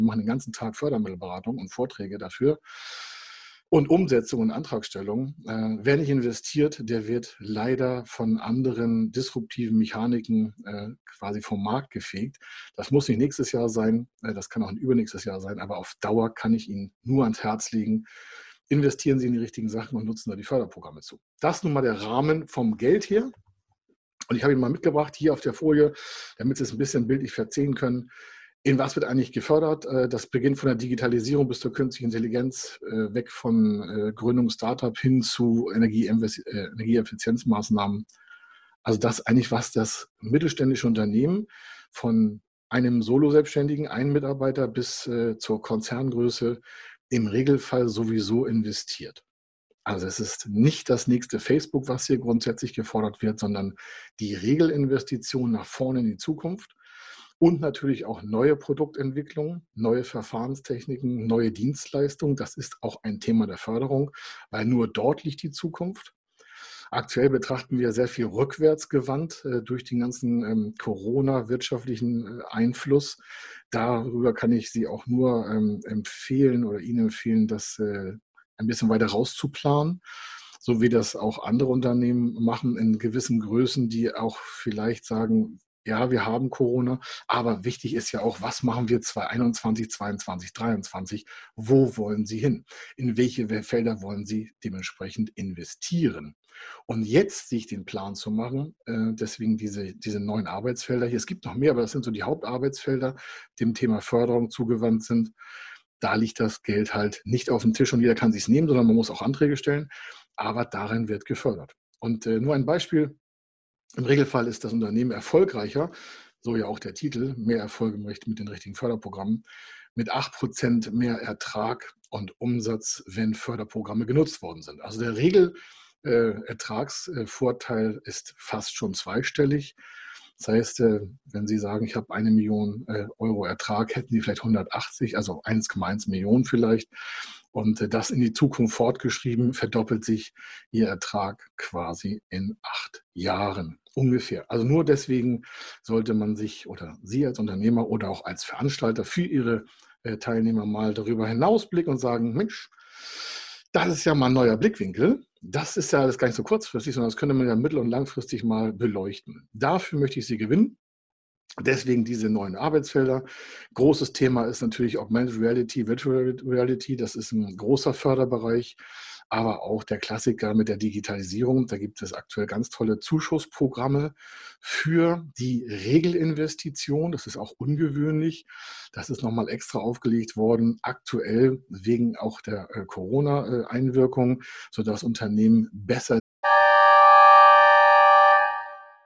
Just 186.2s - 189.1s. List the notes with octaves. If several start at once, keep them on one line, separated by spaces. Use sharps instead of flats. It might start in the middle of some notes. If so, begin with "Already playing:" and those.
D5 G5 G#5 A#5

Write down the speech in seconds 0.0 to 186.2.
Wir machen den ganzen Tag Fördermittelberatung und Vorträge dafür. Und Umsetzung und Antragstellung. Äh, wer nicht investiert, der wird leider von anderen disruptiven Mechaniken äh, quasi vom Markt gefegt. Das muss nicht nächstes Jahr sein, äh, das kann auch ein übernächstes Jahr sein, aber auf Dauer kann ich Ihnen nur ans Herz legen. Investieren Sie in die richtigen Sachen und nutzen da die Förderprogramme zu. Das nun mal der Rahmen vom Geld her. Und ich habe ihn mal mitgebracht hier auf der Folie, damit Sie es ein bisschen bildlich verzehen können. In was wird eigentlich gefördert? Äh, das beginnt von der Digitalisierung bis zur künstlichen Intelligenz, äh, weg von äh, Gründung Startup hin zu Energieeffizienzmaßnahmen. Also das eigentlich, was das mittelständische Unternehmen von einem Solo-Selbstständigen, einen Mitarbeiter bis zur Konzerngröße im Regelfall sowieso investiert. Also es ist nicht das nächste Facebook, was hier grundsätzlich gefordert wird, sondern die Regelinvestition nach vorne in die Zukunft und natürlich auch neue Produktentwicklung, neue Verfahrenstechniken, neue Dienstleistungen. Das ist auch ein Thema der Förderung, weil nur dort liegt die Zukunft. Aktuell betrachten wir sehr viel rückwärtsgewandt äh, durch den ganzen ähm, Corona-wirtschaftlichen äh, Einfluss. Darüber kann ich Sie auch nur ähm, empfehlen oder Ihnen empfehlen, das äh, ein bisschen weiter rauszuplanen so wie das auch andere Unternehmen machen in gewissen Größen, die auch vielleicht sagen, ja, wir haben Corona, aber wichtig ist ja auch, was machen wir 2021, 22, 23? Wo wollen Sie hin? In welche Felder wollen Sie dementsprechend investieren? Und jetzt sich den Plan zu machen, äh, deswegen diese, diese neuen Arbeitsfelder hier. Es gibt noch mehr, aber das sind so die Hauptarbeitsfelder, dem Thema Förderung zugewandt sind. Da liegt das Geld halt nicht auf dem Tisch und jeder kann sich nehmen, sondern man muss auch Anträge stellen. Aber darin wird gefördert. Und äh, nur ein Beispiel im Regelfall ist das Unternehmen erfolgreicher, so ja auch der Titel, mehr Erfolge möchte mit den richtigen Förderprogrammen, mit acht Prozent mehr Ertrag und Umsatz, wenn Förderprogramme genutzt worden sind. Also der Regelertragsvorteil äh, ist fast schon zweistellig. Das heißt, äh, wenn Sie sagen, ich habe eine Million äh, Euro Ertrag, hätten Sie vielleicht 180, also 1,1 Millionen vielleicht. Und äh, das in die Zukunft fortgeschrieben, verdoppelt sich Ihr Ertrag quasi in acht Jahren ungefähr. Also nur deswegen sollte man sich oder Sie als Unternehmer oder auch als Veranstalter für Ihre Teilnehmer mal darüber hinausblicken und sagen, Mensch, das ist ja mal ein neuer Blickwinkel. Das ist ja alles gar nicht so kurzfristig, sondern das könnte man ja mittel- und langfristig mal beleuchten. Dafür möchte ich Sie gewinnen. Deswegen diese neuen Arbeitsfelder. Großes Thema ist natürlich Augmented Reality, Virtual Reality. Das ist ein großer Förderbereich aber auch der Klassiker mit der Digitalisierung. Da gibt es aktuell ganz tolle Zuschussprogramme für die Regelinvestition. Das ist auch ungewöhnlich. Das ist nochmal extra aufgelegt worden, aktuell wegen auch der äh, Corona-Einwirkung, sodass Unternehmen besser